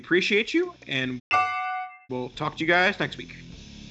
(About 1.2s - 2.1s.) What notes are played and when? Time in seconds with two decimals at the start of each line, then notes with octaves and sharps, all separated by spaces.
1.31 F#5 D6 C7 E7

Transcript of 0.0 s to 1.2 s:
appreciate you. And